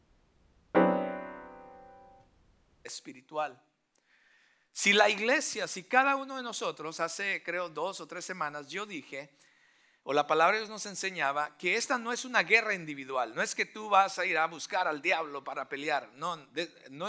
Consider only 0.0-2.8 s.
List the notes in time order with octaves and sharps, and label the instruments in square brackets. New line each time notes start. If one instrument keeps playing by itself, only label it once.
[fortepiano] F#3 B3 C4 D4 E4 G#4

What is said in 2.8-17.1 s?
espiritual. Si la iglesia, si cada uno de nosotros, hace creo dos o tres semanas, yo dije, o la palabra de Dios nos enseñaba, que esta no es una guerra individual, no es que tú vas a ir a buscar al diablo para pelear, no, no